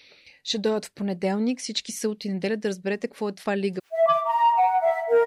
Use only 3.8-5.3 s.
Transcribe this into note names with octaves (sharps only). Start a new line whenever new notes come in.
E5
D6
A#5
F#5
E5
A#4